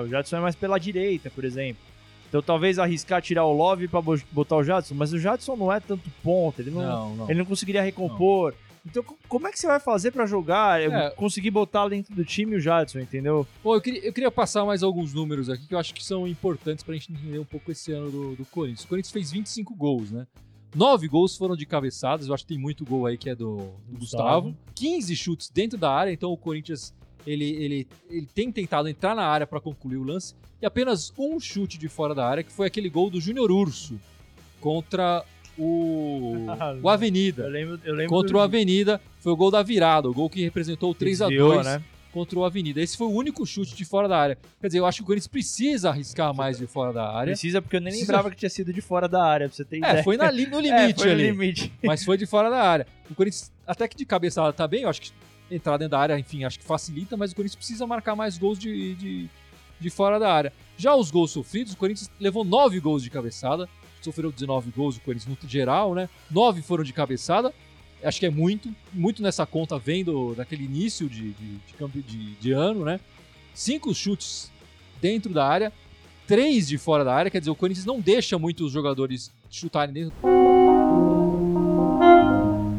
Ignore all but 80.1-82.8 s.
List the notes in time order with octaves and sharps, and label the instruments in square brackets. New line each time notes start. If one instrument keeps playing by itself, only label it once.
[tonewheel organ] C4 [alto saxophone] F#4
[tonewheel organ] C4
D#4
F3
F3
F3
D#4
C4
[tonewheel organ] D#4 [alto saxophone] F4
[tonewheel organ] G#2
G#2